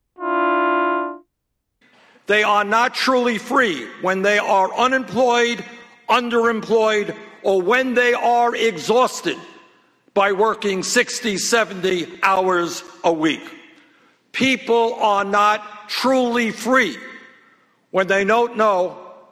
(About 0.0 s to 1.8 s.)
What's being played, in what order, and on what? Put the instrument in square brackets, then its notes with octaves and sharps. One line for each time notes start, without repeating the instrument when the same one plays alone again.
[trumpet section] D4 E4 F4